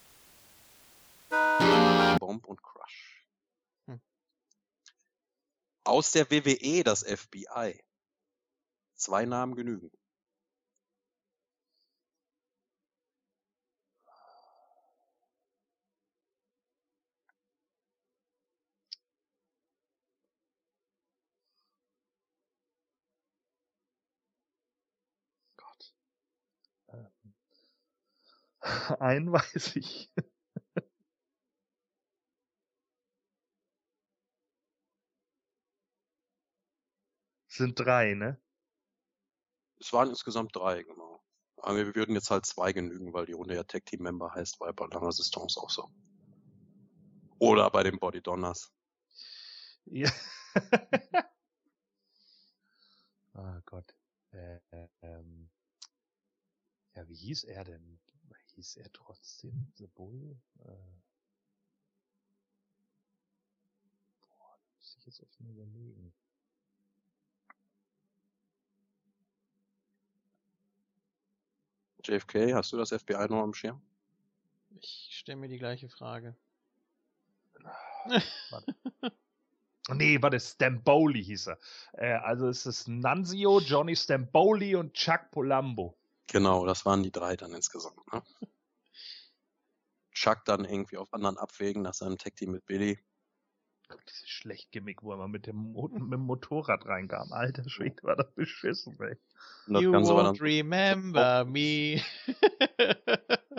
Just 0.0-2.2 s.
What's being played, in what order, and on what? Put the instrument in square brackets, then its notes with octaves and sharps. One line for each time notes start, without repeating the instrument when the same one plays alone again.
[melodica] D#4 B4
[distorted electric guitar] F2 [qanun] D4 G4 G#4
[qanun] A#3 C5 C6
[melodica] A#4 G5